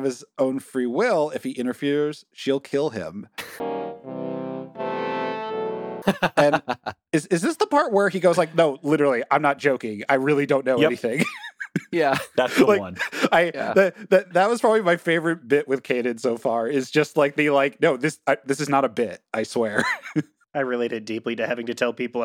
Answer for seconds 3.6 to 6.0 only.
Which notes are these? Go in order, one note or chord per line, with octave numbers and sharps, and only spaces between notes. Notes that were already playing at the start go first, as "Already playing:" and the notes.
Already playing: F#2 D#3 G3 A#3 C#4
C3 E3 G3
F2 C3 E3 G3 A3 B3 A4
E2 B2 F#3 A3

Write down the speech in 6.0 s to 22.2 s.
And is is this the part where he goes like, "No, literally, I'm not joking. I really don't know Yep. anything." yeah. That's the Like- one. I Yeah. that, that that was probably my favorite bit with Kaden so far. Is just like the like, no, this I, this is not a bit. I swear. I related deeply to having to tell people